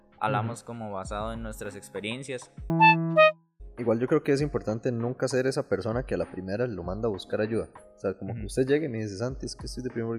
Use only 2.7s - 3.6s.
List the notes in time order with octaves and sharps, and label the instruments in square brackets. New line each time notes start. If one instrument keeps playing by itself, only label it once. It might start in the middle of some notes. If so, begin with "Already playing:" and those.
Already playing: [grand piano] E3
[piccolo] A5
D#5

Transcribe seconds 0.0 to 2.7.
hablamos como basado en nuestras experiencias.